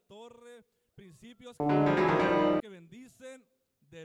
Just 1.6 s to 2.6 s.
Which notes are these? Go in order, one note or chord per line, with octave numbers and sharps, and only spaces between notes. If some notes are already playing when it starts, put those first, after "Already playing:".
Already playing: D3
F#3 G#3
F3 G3
E3 F#3
D#3 F3
D#3 F3 G3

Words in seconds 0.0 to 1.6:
Torre, principios